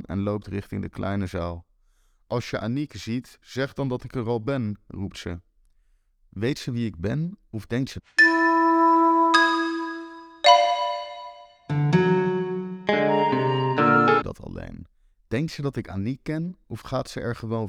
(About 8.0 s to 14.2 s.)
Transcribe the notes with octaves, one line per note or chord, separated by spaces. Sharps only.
E4 A6
D#6 G#6
D5 F5 B5
D3
F#3
D3 G#3
A#5
C3
A#2 D3 E6 F6
G#4 A4 G#5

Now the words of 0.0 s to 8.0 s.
en loopt richting de kleine zaal. Als je Aniek ziet, zeg dan dat ik er al ben, roept ze. Weet ze wie ik ben of denkt ze